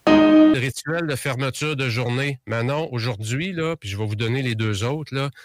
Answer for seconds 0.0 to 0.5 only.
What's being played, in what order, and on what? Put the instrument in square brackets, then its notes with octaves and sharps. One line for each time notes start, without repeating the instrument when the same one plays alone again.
[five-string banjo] G#3 [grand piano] D#4